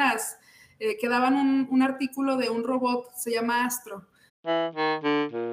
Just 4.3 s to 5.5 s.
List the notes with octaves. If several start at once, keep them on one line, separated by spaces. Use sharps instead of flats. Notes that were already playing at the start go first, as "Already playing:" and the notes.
E3
D#3
D3
A#2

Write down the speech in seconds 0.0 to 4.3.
las, eh, que daban un, un artículo de un robot, se llama Astro